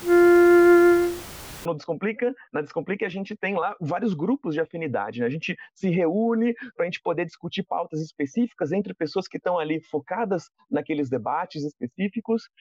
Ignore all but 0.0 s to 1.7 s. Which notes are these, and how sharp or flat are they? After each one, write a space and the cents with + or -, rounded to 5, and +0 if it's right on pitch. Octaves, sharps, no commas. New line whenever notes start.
F4 -5